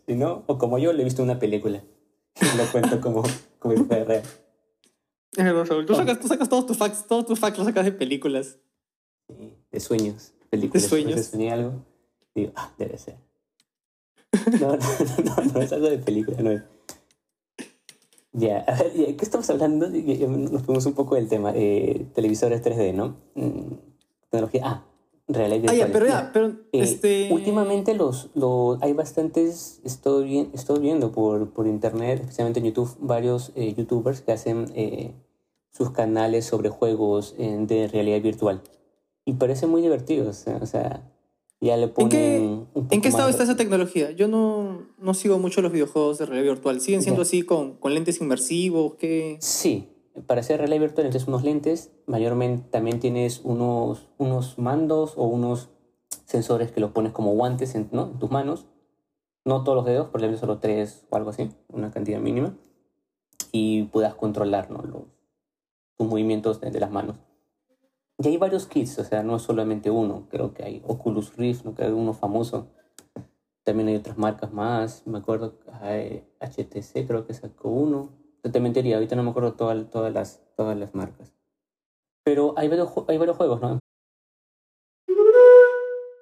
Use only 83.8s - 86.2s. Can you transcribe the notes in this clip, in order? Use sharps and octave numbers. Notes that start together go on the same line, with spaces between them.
F#4
G#4
A4
B4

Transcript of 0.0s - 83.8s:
Si no, o como yo, lo he visto en una película. lo cuento como, como si fuera real. Es verdad, Saúl. Tú sacas, tú sacas todos tus facts, todos tus facts los sacas de películas. Sí, de sueños. Películas. De sueños. De soñé algo. Digo, ah, debe ser. No, no, no, no, es algo de película, no es. Ya, a ver, ¿qué estamos hablando? Nos fuimos un poco del tema. Eh, televisores 3D, ¿no? Mm, tecnología. Ah, realidad ah, pero ya, pero eh, este... Últimamente los, los, hay bastantes, estoy, bien, estoy viendo por, por internet, especialmente en YouTube, varios eh, youtubers que hacen eh, sus canales sobre juegos de realidad virtual. Y parece muy divertido, o sea, ya le ponen... ¿En qué, ¿en qué estado está esa tecnología? Yo no, no sigo mucho los videojuegos de realidad virtual. ¿Siguen siendo así con, con lentes inmersivos? ¿qué? Sí, para hacer realidad virtual necesitas unos lentes, mayormente también tienes unos, unos mandos o unos sensores que los pones como guantes en, tus manos, no todos los dedos, por ejemplo solo tres o algo así, una cantidad mínima, y puedas controlar los, tus movimientos de, las manos. Y hay varios kits, o sea, no es solamente uno, creo que hay Oculus Rift, ¿no? que uno famoso, también hay otras marcas más, me acuerdo, HTC creo que sacó uno, te mentiría, ahorita no me acuerdo todas, todas, las, todas las marcas. Pero hay varios, hay varios juegos, ¿no?